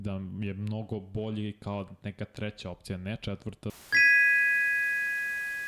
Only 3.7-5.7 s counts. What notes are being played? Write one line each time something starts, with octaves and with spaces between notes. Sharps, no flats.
G#6 B6 D#7